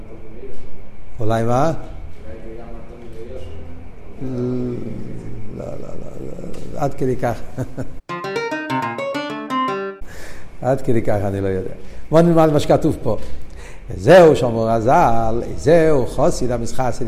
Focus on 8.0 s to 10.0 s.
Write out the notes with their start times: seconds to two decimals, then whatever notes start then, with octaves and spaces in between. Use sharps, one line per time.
8.09 F3
8.24 G3
8.36 A#4
8.51 D#4
8.70 C3
8.82 A#2
8.98 C#5
9.14 D4
9.30 A3
9.50 C4
9.68 G3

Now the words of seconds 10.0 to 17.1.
עד כדי כך אני לא יודע. בוא נלמד מה שכתוב פה. זהו שומר הזל, זהו חוסיד המסחסד